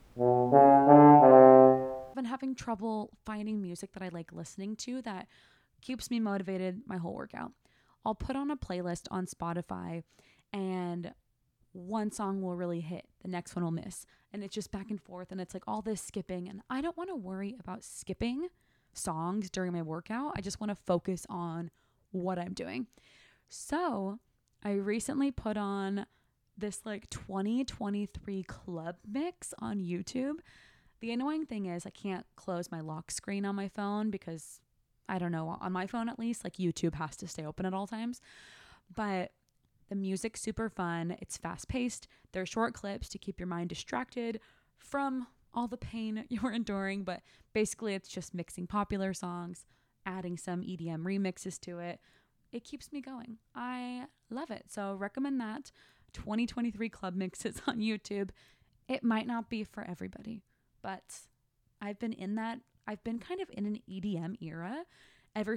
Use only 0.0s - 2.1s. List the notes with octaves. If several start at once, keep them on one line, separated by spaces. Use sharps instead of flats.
B2
C#3
D3
C3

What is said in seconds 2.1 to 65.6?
been having trouble finding music that I like listening to that keeps me motivated my whole workout. I'll put on a playlist on Spotify and one song will really hit, the next one will miss. And it's just back and forth and it's like all this skipping. And I don't want to worry about skipping songs during my workout. I just want to focus on what I'm doing. So I recently put on this like 2023 club mix on YouTube the annoying thing is I can't close my lock screen on my phone because I don't know, on my phone at least, like YouTube has to stay open at all times. But the music's super fun. It's fast paced. There are short clips to keep your mind distracted from all the pain you're enduring. But basically, it's just mixing popular songs, adding some EDM remixes to it. It keeps me going. I love it. So, recommend that 2023 club mixes on YouTube. It might not be for everybody but I've been in that, I've been kind of in an EDM era ever